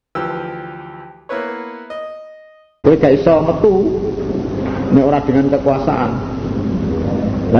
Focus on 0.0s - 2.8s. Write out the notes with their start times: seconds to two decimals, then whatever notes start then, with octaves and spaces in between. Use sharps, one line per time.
0.15 D2 E3 F3 G4 E6
1.29 A#3 B3 E4 B4 C#5
1.90 D#5